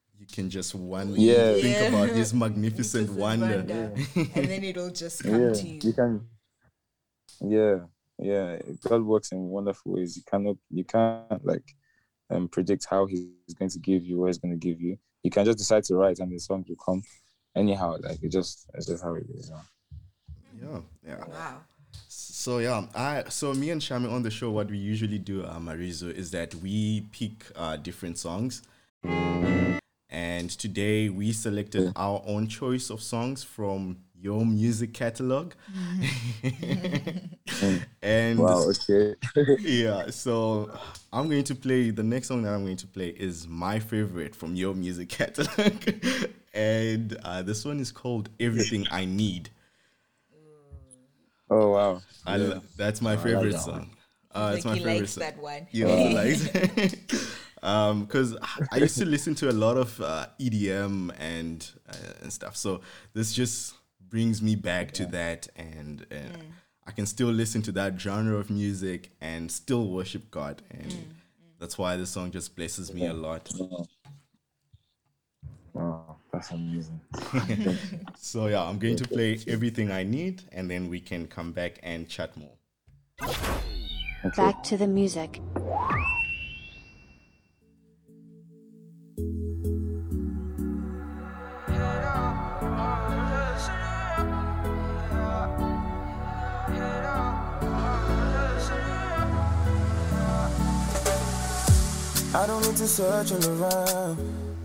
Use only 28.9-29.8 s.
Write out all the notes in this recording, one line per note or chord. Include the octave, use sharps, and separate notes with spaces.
F2 D#3 G#4
F#2 B2 D4 E5